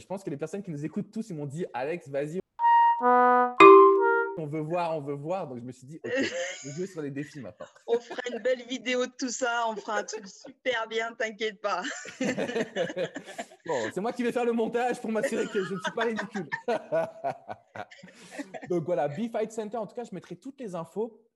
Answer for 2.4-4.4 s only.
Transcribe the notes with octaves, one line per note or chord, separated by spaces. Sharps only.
A#5
B3
E4 G4 C6 D6
A#4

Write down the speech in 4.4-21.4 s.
on veut voir, on veut voir. Donc je me suis dit, ok, je vais jouer sur les défis maintenant. On fera une belle vidéo de tout ça, on fera un truc super bien, t'inquiète pas. bon, c'est moi qui vais faire le montage pour m'assurer que je ne suis pas ridicule. Donc voilà, B-Fight Center, en tout cas, je mettrai toutes les infos.